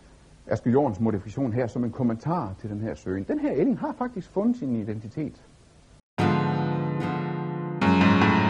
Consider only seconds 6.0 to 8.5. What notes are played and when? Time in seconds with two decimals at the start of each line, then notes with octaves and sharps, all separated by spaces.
6.18 G#2 D3 F3 B3 F4
7.00 D3 F3 B3 F4
7.81 F#2 C#3 F3 G#3
8.01 G#2
8.21 A2